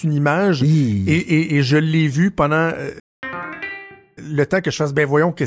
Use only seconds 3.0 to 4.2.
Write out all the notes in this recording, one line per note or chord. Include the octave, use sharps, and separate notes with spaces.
C4
F3
D#4
E4
G4